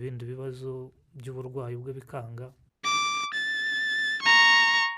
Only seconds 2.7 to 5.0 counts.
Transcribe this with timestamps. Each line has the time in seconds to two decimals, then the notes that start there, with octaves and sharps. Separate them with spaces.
2.84 D6
3.33 A6
4.22 A#5 C#6